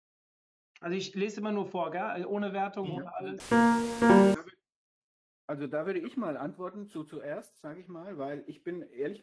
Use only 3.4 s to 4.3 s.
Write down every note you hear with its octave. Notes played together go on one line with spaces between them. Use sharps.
A#3
A#3
G3